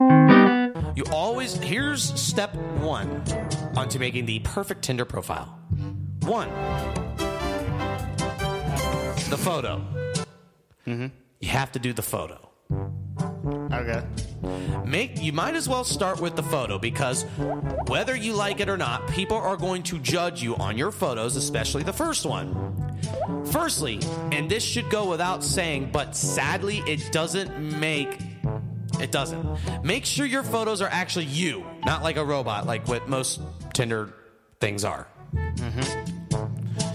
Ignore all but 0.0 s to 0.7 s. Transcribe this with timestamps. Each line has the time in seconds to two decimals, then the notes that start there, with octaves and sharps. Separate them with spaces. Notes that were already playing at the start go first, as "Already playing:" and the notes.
Already playing: C4
0.10 D#3
0.29 G3 B3 D#4 G4
0.46 B3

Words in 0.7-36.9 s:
You always here's step one onto making the perfect Tinder profile. One, the photo. Mm-hmm. You have to do the photo. Okay. Make you might as well start with the photo because whether you like it or not, people are going to judge you on your photos, especially the first one. Firstly, and this should go without saying, but sadly it doesn't make it doesn't. Make sure your photos are actually you, not like a robot like what most Tinder things are. Mm-hmm.